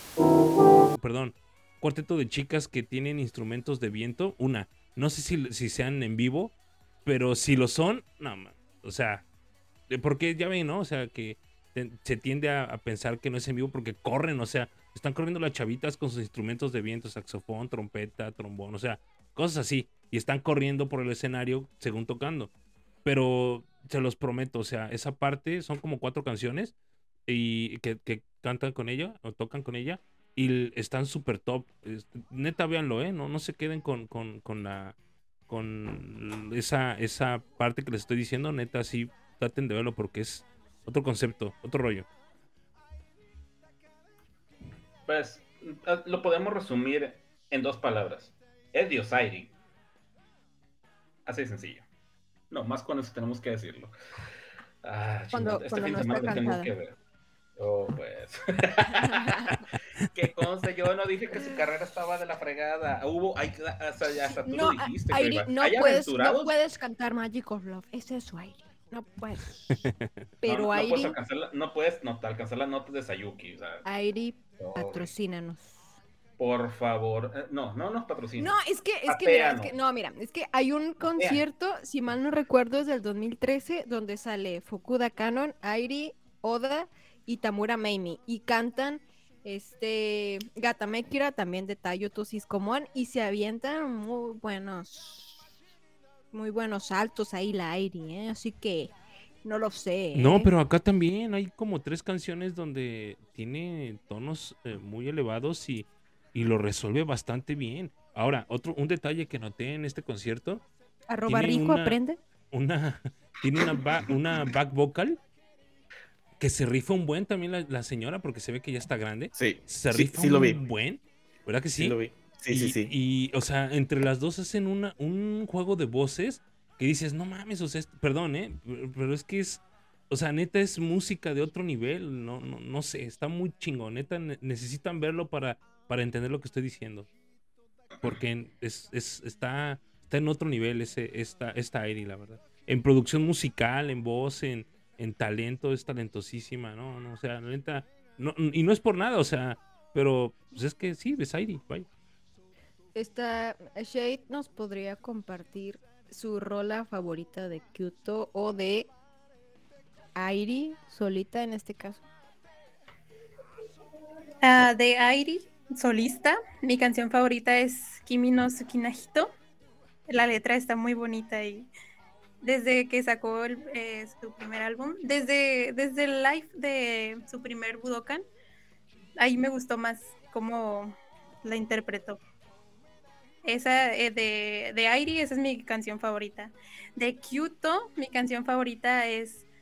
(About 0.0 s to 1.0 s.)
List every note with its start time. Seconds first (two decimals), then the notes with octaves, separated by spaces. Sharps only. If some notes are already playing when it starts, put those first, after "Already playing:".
0.18 B1 F#2 D#3 B3 E4 A#4
0.56 A2 D3 E3 G4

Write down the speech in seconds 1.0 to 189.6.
Perdón. Cuarteto de chicas que tienen instrumentos de viento. Una. No sé si, si sean en vivo. Pero si lo son. No, man. O sea. Porque ya ven, ¿no? O sea, que se tiende a, pensar que no es en vivo porque corren. O sea, están corriendo las chavitas con sus instrumentos de viento. Saxofón, trompeta, trombón. O sea, cosas así. Y están corriendo por el escenario según tocando. Pero se los prometo, o sea, esa parte son como cuatro canciones y que, cantan con ella o tocan con ella y están súper top. Neta, véanlo, ¿eh? No, no se queden con, con, la con esa, esa parte que les estoy diciendo, neta, sí, traten de verlo porque es otro concepto, otro rollo. Pues lo podemos resumir en dos palabras. Es Dios Así de sencillo. No, más con eso tenemos que decirlo. Ah, cuando, este fin de semana tenemos que ver. Oh, pues. que conste, yo no dije que su carrera estaba de la fregada. Hubo, hay, hasta, hasta tú no, lo dijiste. no, puedes, no puedes cantar Magic of Love. Es su aire. No puedes. Pero no, no puedes alcanzar, no puedes no, alcanzar las notas de Sayuki. O sea, Airi, patrocínanos. Por favor, eh, no, no nos patrocina. No, es que, es que, mira, es que, no, mira, es que hay un concierto, si mal no recuerdo, es del 2013, donde sale Fukuda Canon, Airi, Oda y Tamura Meimi y cantan este Gatamekira también de Tayo Tosiscomoan y se avientan muy buenos muy buenos saltos ahí la Airi, ¿eh? así que no lo sé. No, ¿eh? pero acá también hay como tres canciones donde tiene tonos eh, muy elevados y, y, lo resuelve bastante bien. Ahora, otro un detalle que noté en este concierto. Arroba rico aprende. Una tiene una, una back vocal que se rifa un buen también la, señora, porque se ve que ya está grande. Sí. Se rifa un buen. ¿Verdad que sí? Sí, lo vi. Sí, sí, sí. Y, o sea, entre las dos hacen una, un juego de voces que dices, no mames, o sea, perdón, ¿eh? Pero es que es, o sea, neta es música de otro nivel, no, no, no sé, está muy chingón, neta necesitan verlo para, para entender lo que estoy diciendo. Porque es, es, está, está en otro nivel ese, esta, esta Airi, la verdad. En producción musical, en voz, en, en talento, es talentosísima, ¿no? no o sea, la neta, no, y no es por nada, o sea, pero pues es que sí, Besairi, vaya. Esta Shade nos podría compartir su rola favorita de Kyoto o de Airi, solita en este caso. Uh, de Airi, solista, mi canción favorita es Kimi no Tsukinahito. La letra está muy bonita y desde que sacó eh, su primer álbum, desde, desde el live de su primer Budokan, ahí me gustó más cómo la interpretó. Esa eh, de, de Airi, esa es mi canción favorita. De Kyoto, mi canción favorita es